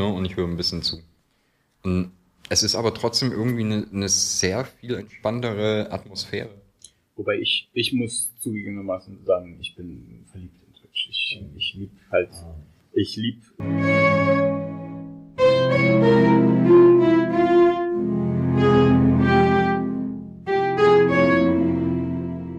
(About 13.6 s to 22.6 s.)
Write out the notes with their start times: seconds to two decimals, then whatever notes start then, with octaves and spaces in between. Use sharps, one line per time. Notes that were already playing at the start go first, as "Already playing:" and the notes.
Already playing: G#2 E3 G#3 C#4
13.80 C#5
15.38 C3 F3 G#3 E4 C5
15.70 C#5
16.02 A#4
16.66 F4
16.97 E4
17.29 F4
17.93 F2 C3 E3 G#3
18.56 G#4
19.20 G4
20.47 F2 C3 F3 A#3 E4 G4
20.78 G#4
21.10 C#5